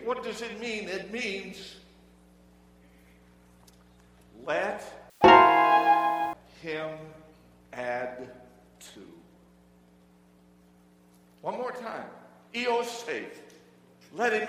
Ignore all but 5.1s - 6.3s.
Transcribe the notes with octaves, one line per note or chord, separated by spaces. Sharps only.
E4 F#4 A#4 C5 F5 G#5 A5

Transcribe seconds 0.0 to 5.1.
what does it mean? It means let